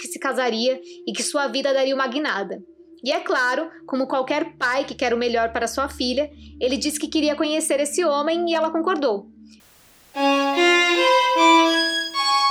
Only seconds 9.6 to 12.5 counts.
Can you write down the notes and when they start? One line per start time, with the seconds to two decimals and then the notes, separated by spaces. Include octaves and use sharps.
10.16 C#4 G#5
10.54 F4
10.98 C5 B5
11.37 E4 D6
11.66 G#6
12.15 G#5 C#6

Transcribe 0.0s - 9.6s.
que se casaria e que sua vida daria uma guinada. E é claro, como qualquer pai que quer o melhor para sua filha, ele disse que queria conhecer esse homem e ela concordou